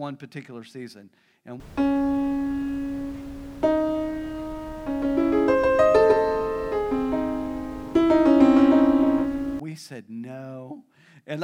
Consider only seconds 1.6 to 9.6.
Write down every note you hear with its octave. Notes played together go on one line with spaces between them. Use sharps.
C#4
D#4
C#4
C#4
E4
G#4
C5
C5
D#5
A4
A4
G#4
C4
D#4
E4
D#4
C#4
C4
C#4
D#4
D#4
C#4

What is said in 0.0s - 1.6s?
one particular season, and